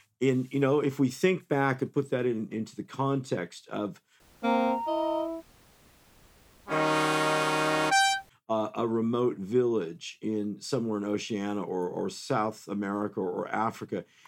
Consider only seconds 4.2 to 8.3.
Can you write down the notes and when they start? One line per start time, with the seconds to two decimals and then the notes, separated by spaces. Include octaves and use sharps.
4.44 A#3 C4 A#5
4.88 E4 D#5
6.69 D#3 G3 C#4 D#4 F#4
7.91 G5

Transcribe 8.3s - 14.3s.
uh, a remote village in somewhere in Oceania or, or South America or Africa,